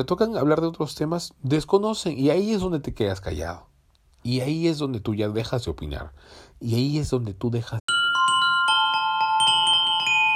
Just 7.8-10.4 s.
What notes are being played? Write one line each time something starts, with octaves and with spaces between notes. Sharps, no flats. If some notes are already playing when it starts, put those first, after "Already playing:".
F6 F#7
C6
F#7
F6
A5 G7
A5
A5
G7
A5 F#7
G7
A5
F#7
A5
D#7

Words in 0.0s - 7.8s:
tocan hablar de otros temas, desconocen y ahí es donde te quedas callado. Y ahí es donde tú ya dejas de opinar. Y ahí es donde tú dejas